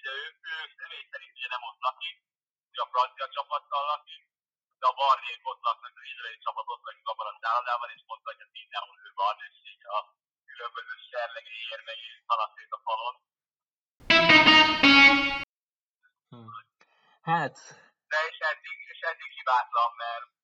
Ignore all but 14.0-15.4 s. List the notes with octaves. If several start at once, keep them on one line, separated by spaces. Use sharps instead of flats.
E4
D#4
D#4
C#4